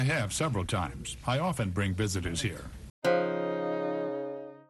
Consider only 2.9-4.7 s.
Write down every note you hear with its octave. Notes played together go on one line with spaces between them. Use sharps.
C#3 F3 D#4 C5 F5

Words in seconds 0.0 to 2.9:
have several times. I often bring visitors here.